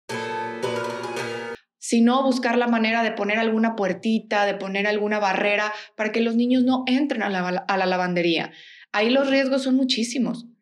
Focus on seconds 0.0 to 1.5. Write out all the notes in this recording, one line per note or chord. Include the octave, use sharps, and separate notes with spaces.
A#2 F#3 B3 A4
A#2 F#3 B3 B4
A#4
B4
A#4
G#4
A#2 F#3 B3 A#4